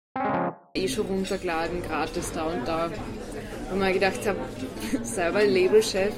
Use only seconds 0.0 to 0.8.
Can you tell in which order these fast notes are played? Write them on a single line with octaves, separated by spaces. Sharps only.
C4 C#4 G#3 C#3 F3